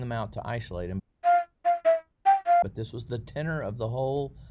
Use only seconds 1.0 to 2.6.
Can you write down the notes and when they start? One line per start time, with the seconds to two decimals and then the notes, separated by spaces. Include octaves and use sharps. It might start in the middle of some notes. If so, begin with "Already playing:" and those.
1.24 F5
1.65 F5
1.85 E5
2.26 G5
2.47 F5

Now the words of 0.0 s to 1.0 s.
them out to isolate them,